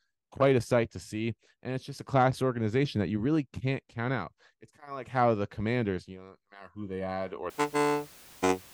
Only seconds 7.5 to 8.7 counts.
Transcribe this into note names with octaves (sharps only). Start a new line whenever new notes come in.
D3
D3
F#2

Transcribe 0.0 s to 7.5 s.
quite a sight to see. And it's just a class organization that you really can't count out. It's kind of like how the commanders, you know, no matter who they add or